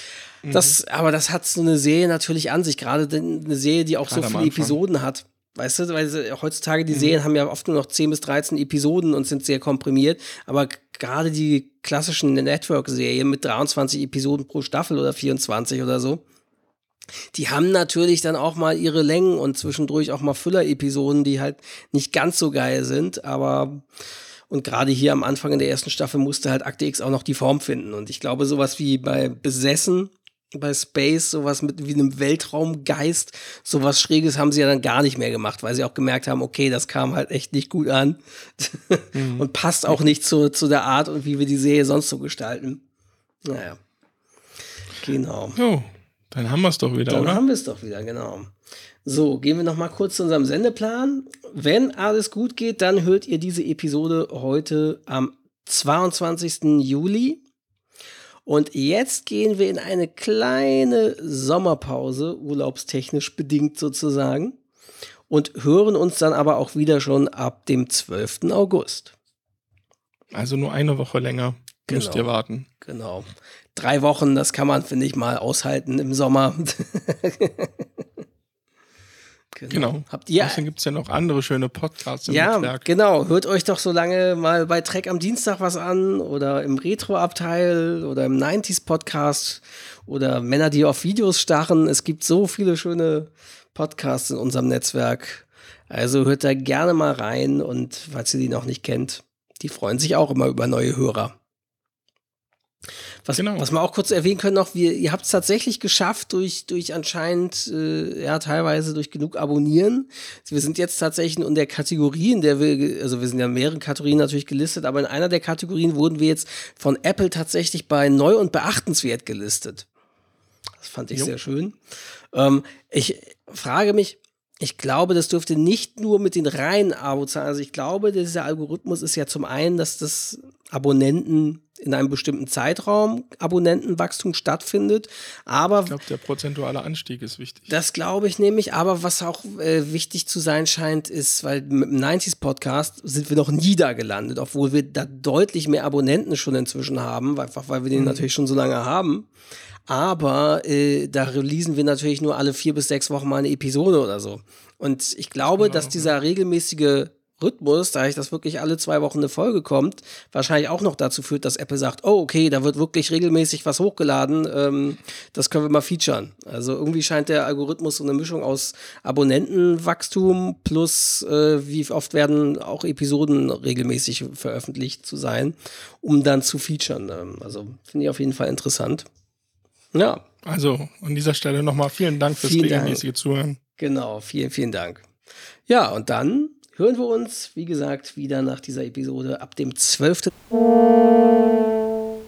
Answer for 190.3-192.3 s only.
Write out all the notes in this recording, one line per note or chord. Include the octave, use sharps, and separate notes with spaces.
A3 A#3